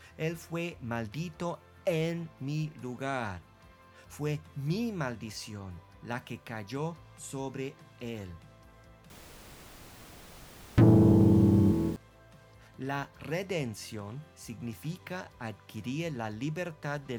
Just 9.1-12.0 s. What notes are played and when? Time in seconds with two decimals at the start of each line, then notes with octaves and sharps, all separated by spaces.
10.78 E1 G2 A#2 E3 A3